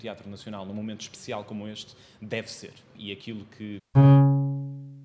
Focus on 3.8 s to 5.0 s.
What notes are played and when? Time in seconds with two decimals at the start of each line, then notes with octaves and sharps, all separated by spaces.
3.95 C#3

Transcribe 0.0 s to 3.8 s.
teatro nacional, num momento especial como este, deve ser. E aquilo que,